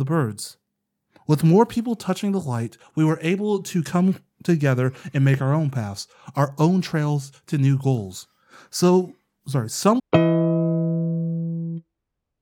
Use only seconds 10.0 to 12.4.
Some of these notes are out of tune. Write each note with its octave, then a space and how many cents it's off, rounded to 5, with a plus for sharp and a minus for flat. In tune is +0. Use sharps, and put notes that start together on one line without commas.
E3 +15 D#5 +30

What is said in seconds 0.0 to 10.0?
birds. With more people touching the light, we were able to come together and make our own paths, our own trails to new goals. So, sorry, some